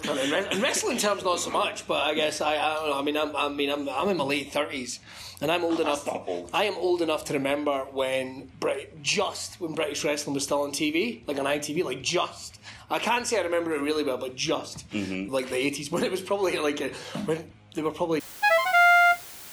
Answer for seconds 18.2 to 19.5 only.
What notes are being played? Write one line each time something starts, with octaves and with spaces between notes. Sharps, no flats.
G#5
E5
C6
F#5
F5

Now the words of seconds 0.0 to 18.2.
cunt. In, in wrestling terms, not so much, but I guess I, I don't know. I mean, I'm, I mean, I'm, I'm in my late thirties, and I'm old enough. old. I am old enough to remember when Brit- just when British wrestling was still on TV, like on ITV, like just. I can't say I remember it really well, but just Mm-hmm. like the eighties when it was probably like a, when they were probably